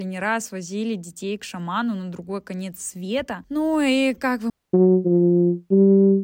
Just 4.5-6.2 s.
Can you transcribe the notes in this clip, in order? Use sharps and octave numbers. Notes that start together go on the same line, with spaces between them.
F#3
F3
G3